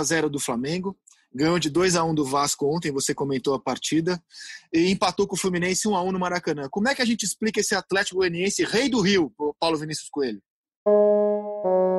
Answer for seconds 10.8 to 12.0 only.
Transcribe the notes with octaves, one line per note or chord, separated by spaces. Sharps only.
G#3
F#3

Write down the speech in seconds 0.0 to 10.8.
0 do Flamengo, ganhou de 2 a 1 do Vasco ontem, você comentou a partida, e empatou com o Fluminense 1 a 1 no Maracanã. Como é que a gente explica esse Atlético Goianiense, rei do Rio, Paulo Vinícius Coelho?